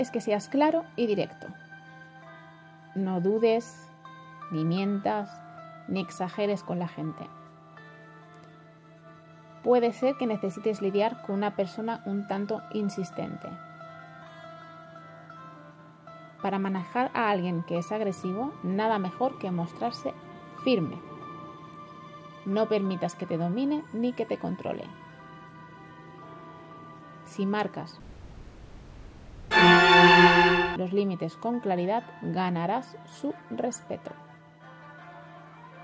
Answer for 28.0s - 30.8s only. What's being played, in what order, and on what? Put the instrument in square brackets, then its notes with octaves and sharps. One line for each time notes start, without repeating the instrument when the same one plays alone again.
[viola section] F3 F#4 A5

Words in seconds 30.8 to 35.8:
los límites con claridad, ganarás su respeto.